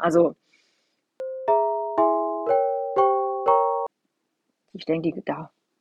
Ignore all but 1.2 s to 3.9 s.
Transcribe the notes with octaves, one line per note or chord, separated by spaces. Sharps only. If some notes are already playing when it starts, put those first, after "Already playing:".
Already playing: C5
G#4 E5 A#5
E4 G#4 E5 G#5 C6
A#4 C#5 G5
G4 C5 G5 C#6
A#4 C#5 G5 A#5 C#6